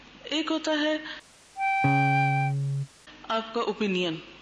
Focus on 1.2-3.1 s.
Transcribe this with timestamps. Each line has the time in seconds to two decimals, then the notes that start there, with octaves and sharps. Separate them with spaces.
1.57 G5
1.84 C#3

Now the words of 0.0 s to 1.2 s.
ایک ہوتا ہے